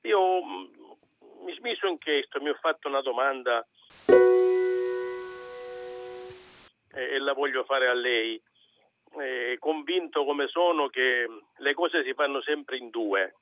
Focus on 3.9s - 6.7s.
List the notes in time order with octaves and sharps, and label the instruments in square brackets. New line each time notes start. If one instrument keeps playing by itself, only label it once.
[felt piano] F#4 B4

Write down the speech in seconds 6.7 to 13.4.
eh, e la voglio fare a lei. Eh, convinto come sono che le cose si fanno sempre in due.